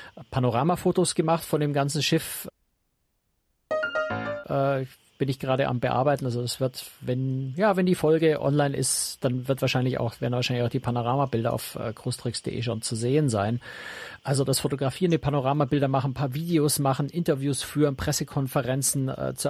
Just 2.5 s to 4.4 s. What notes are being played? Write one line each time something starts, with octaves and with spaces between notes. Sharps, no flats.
D#5
F6
D#5
A1
D5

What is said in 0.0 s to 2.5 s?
Panoramafotos gemacht von dem ganzen Schiff.